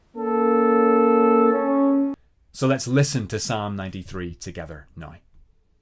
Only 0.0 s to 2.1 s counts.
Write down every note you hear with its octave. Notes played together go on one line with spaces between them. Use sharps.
A#3 C#4 A4
C#4